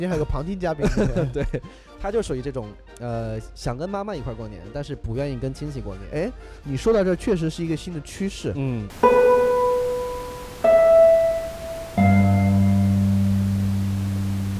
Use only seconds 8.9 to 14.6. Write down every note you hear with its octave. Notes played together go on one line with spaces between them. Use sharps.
B4
E5
G2 F5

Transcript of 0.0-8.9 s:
你还有个旁听嘉宾，对，他就属于这种呃想跟妈妈一块儿过年，但是不愿意跟亲戚过年。哎，你说到这儿确实是一个新的趋势，嗯。